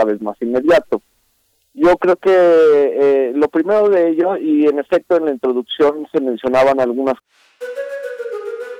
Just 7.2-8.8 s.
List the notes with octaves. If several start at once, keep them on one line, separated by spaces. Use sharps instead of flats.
B4
C#5
C#5
B4
A#4
G#4
A#4
B4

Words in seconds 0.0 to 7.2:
vez más inmediato. Yo creo que eh, lo primero de ello, y en efecto en la introducción se mencionaban algunas